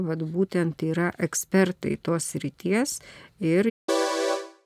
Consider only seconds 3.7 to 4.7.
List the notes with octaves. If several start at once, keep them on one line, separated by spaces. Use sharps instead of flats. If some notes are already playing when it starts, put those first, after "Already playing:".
E4 G4 B4 C#5 D5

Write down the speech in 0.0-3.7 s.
vat, būtent yra ekspertai tos ryties ir